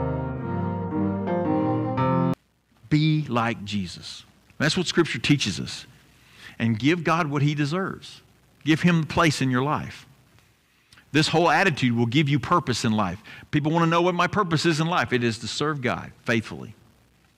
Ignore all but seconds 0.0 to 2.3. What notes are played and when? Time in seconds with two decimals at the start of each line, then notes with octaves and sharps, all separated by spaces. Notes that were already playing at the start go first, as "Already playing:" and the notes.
Already playing: D#2 C3 D#3 A#3
0.39 G2 F3 A#3
0.91 G2 D#3 G3 A#3
1.27 F3
1.44 A#2 D#3 G3 C4
1.97 F2 C3 F3 C4